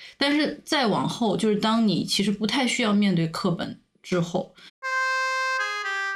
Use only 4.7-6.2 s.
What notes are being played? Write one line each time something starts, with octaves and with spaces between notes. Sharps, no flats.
C5
G#4
G4